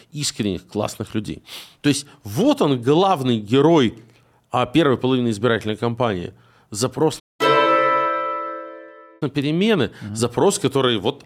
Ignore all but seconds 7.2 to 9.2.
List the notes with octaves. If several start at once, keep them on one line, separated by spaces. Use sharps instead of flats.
E4 A4 C5 D5